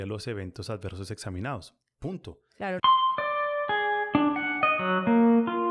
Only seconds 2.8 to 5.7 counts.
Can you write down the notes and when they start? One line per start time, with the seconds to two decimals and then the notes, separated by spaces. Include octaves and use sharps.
2.84 C6
3.18 D5
3.69 G#4
4.15 D4
4.36 F#5
4.63 D#5
4.79 F#3
5.07 A#3
5.47 F4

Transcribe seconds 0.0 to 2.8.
de los eventos adversos examinados. Punto. Claro,